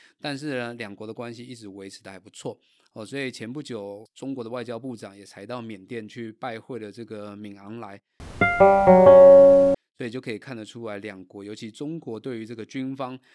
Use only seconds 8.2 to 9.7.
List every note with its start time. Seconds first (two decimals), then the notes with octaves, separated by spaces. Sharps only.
8.41 F5
8.60 G3
8.87 F#3
9.06 C#4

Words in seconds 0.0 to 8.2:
但是呢，两国的关系一直维持的还不错哦。所以前不久，中国的外交部长也才到缅甸去拜会了这个敏昂莱，